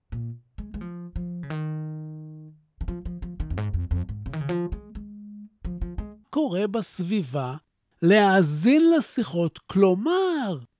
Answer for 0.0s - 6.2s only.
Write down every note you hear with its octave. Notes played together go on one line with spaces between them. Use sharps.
A#2
G#3
G#3
F3
F3
C#3
D#3
D#3
F3
F3
F3
D#3
F2
G#2
F2
F2
G#2
C#3
D#3
C#3
F3
G#3
G#3
F3
F3
G#3